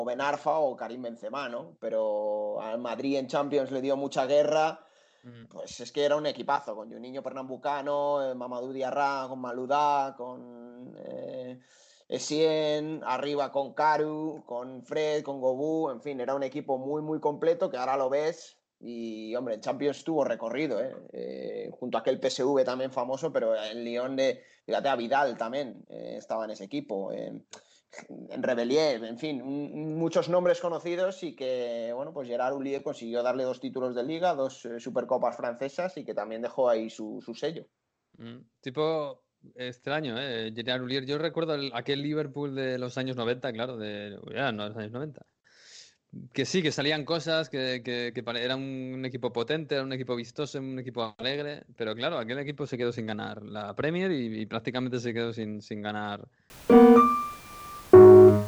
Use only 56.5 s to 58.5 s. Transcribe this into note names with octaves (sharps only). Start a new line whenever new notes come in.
A#3 B3
D6
G#2 F#4